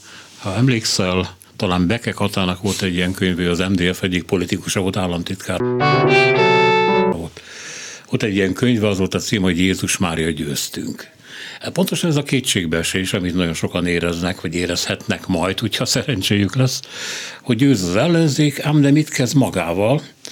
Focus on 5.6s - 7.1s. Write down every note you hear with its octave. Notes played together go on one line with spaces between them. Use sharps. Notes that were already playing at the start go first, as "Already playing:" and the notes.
Already playing: B2
D3 F#4
C3
B2
G4
C3
F#3 A4
G3
F#3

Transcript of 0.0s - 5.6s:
Ha emlékszel, talán Beke Katának volt egy ilyen könyv, az MDF egyik politikusa volt, államtitkár